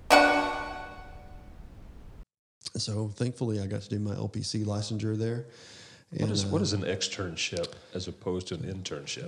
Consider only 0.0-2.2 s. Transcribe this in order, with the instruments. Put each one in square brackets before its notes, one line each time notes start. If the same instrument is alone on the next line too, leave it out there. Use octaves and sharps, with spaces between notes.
[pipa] D4 F#4 F#5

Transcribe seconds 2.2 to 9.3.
So thankfully, I got to do my LPC licensure there. What And, is uh, what is an externship as opposed to an internship?